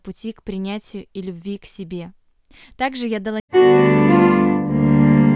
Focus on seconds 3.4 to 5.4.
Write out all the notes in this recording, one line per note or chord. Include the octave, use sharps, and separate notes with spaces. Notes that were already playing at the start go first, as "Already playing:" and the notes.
D2 D3 G3 B3 D4 F#4
F4
D2 D3 G3 A#3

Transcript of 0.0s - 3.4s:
пути к принятию и любви к себе. Также я дала